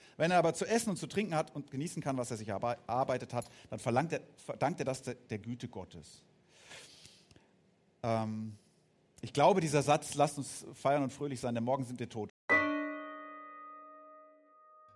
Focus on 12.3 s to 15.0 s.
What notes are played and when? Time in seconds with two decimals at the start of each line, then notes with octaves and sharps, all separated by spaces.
12.50 C#4 D4 D5 D#5 B6